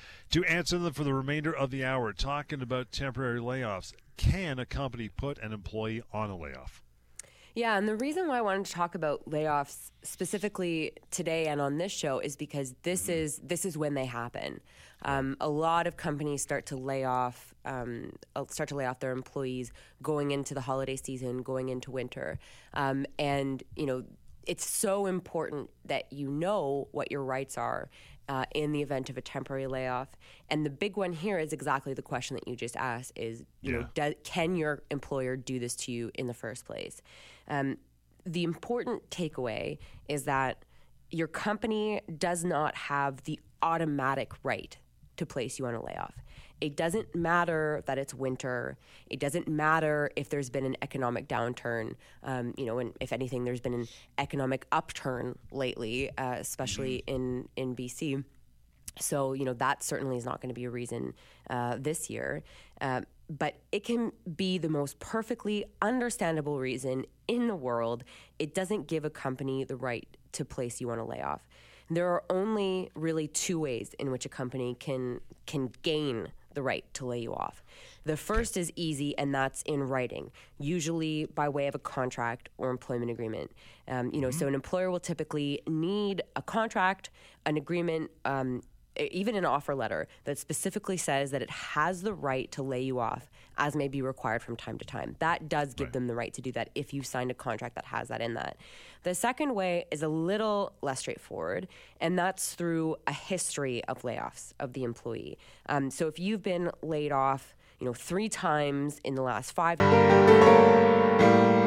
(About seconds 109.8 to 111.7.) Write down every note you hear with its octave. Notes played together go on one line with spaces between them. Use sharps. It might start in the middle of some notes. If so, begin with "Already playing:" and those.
Already playing: G2 D3 G3
A#3 A#4
G3 G4
A3 A4
C#5
A#3 A#4
A2 G3 A#3